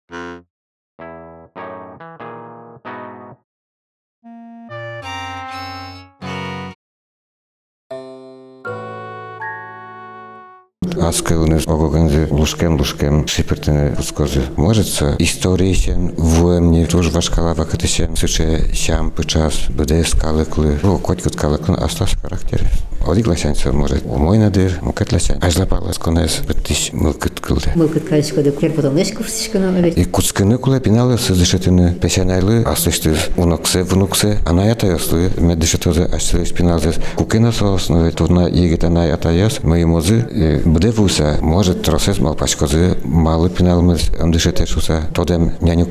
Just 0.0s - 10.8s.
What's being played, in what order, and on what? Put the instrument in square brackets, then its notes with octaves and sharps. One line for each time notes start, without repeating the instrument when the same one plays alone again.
[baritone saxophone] F2
[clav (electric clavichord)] E2 E4
F#2 A2 D#4 G4 C#5
E3
A#2 D#3 E3 G#4
G#2 B2 B3 D#4 E4 F#4
[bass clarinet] A#3
[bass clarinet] A#2 [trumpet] D5
[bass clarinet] F#2 [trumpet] C4 [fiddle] A#5 D6
[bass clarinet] F#2 [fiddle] C#4 E6
[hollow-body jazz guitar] F#2 [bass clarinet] C#3 [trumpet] B3 [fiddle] F#4 A#4
[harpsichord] C3 [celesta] E5
[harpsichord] A1 A2 [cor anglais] F#4 [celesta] B4 F6
[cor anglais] F#4 [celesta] A5 G#6 A#6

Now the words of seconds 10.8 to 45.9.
аскылны огоганзе лушкен лушкен шипертене пускозы. Может со историичен вуемни туж вашкала вакатышен сыче щам пычас бде скалыклы. О, котькут калыклы астас характере. Одик лачанца может умой надыр, мукет лачан. Ажлапалас конес бітіш мылкыт кылды. Мылкыт качкады, кер потом неш курсишкана обет. И куцкыны куле пиналы сызышетыны пешанайлы асышты уноксе внуксе анаята яслы меддышетозе аштылыш пиналзес кукена сооснове турна егетанай атаяс моимозы бде вуса может тросес малпачкозы малы пиналмыз андышетешуса тодем нянюк